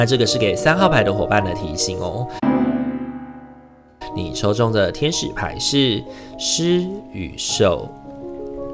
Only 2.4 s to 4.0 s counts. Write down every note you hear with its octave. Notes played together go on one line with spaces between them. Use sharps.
D2 B2 C4 D4 E4